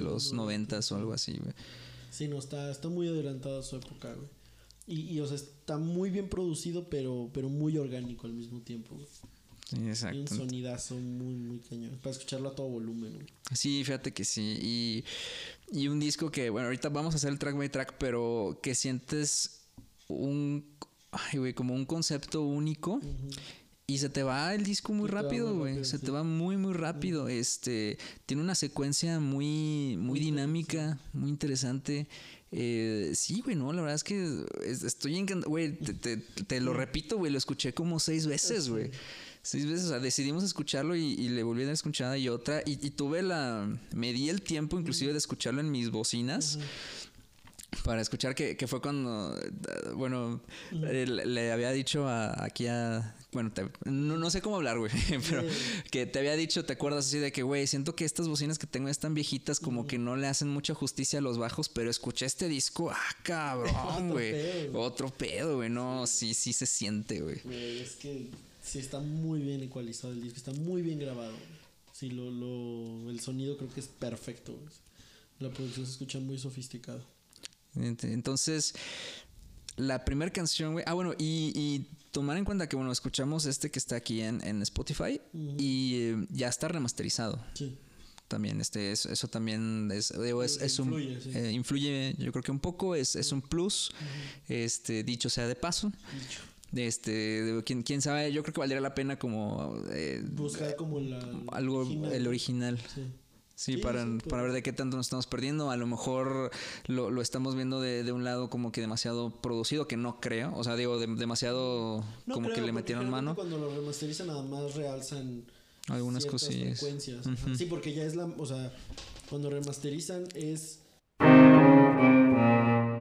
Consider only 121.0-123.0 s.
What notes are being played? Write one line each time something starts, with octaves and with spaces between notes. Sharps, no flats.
C3 D#3
C#3
C3
A#2